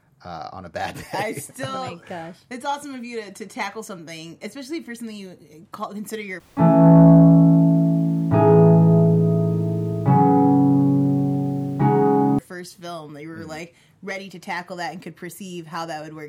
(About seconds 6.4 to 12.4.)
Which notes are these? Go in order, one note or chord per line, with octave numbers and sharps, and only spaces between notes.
E3 A3 C#4
A2 E3 G#3 D#4 G#4
C#3 F#3 B3
C#3 G#3 D#4 F#4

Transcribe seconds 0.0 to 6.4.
Uh, on a bad day. I still. Oh my gosh. It's awesome of you to, to tackle something, especially for something you call, consider your